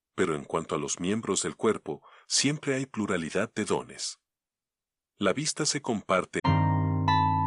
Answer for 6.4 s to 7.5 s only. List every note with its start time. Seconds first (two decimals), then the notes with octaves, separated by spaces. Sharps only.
6.44 G2 D#3 G3 C4 A#5 C6
7.08 A5 B5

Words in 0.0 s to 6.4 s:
pero en cuanto a los miembros del cuerpo, siempre hay pluralidad de dones. La vista se comparte